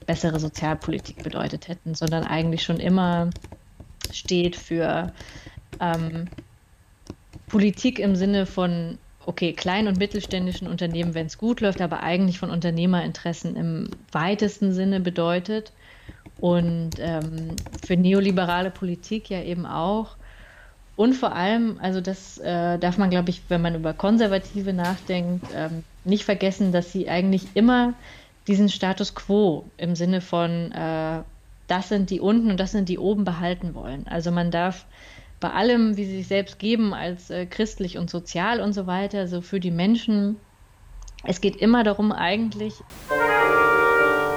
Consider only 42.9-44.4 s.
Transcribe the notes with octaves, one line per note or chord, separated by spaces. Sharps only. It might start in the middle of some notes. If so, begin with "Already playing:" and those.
D3 C5
A#4
G#4
D#2 G4 A#4
D#2
D3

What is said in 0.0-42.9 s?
bessere Sozialpolitik bedeutet hätten, sondern eigentlich schon immer steht für ähm, Politik im Sinne von, okay, kleinen und mittelständischen Unternehmen, wenn es gut läuft, aber eigentlich von Unternehmerinteressen im weitesten Sinne bedeutet und ähm, für neoliberale Politik ja eben auch Und vor allem, also das äh, darf man, glaube ich, wenn man über Konservative nachdenkt, ähm, nicht vergessen, dass sie eigentlich immer diesen Status quo im Sinne von, äh, das sind die unten und das sind die oben behalten wollen. Also man darf bei allem, wie sie sich selbst geben, als äh, christlich und sozial und so weiter, so für die Menschen, es geht immer darum, eigentlich